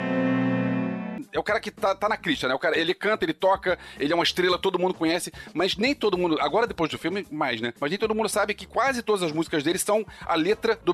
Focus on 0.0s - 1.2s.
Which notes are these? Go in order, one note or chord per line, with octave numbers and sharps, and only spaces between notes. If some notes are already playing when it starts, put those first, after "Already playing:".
Already playing: B2 F#3 A3 C4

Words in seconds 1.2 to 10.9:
É o cara que tá, tá na crista, né? O cara, ele canta, ele toca, ele é uma estrela, todo mundo conhece, mas nem todo mundo. Agora, depois do filme, mais, né? Mas nem todo mundo sabe que quase todas as músicas dele são a letra do